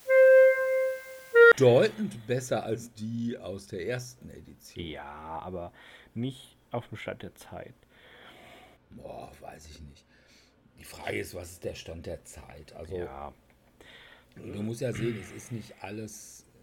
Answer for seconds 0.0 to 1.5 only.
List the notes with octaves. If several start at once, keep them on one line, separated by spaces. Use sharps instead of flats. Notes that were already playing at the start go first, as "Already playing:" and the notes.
C5
A#4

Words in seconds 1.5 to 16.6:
bedeutend besser als die aus der ersten Edition. Ja, aber nicht auf dem Stand der Zeit. Boah, weiß ich nicht. Die Frage ist, was ist der Stand der Zeit? Also, Ja, du musst ja sehen, es ist nicht alles